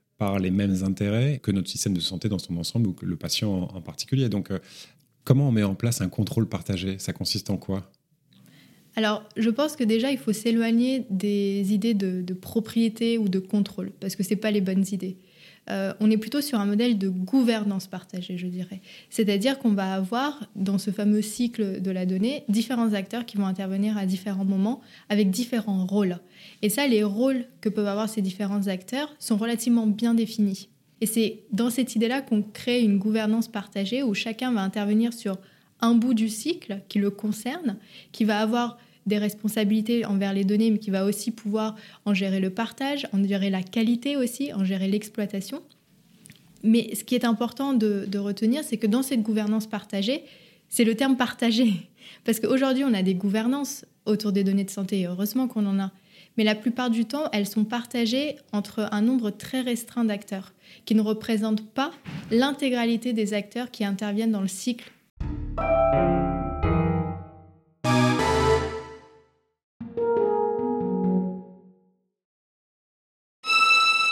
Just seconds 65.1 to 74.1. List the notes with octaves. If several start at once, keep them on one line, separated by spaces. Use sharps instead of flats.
D1 D3
E5 G5
C#3 F3
F#2 D#3 E3 G#4
B2 D#4 G#5 D6 D#7
D#2 C3 A4 B5
A#3
A#4
G#4
B3
F#3
F#3
E6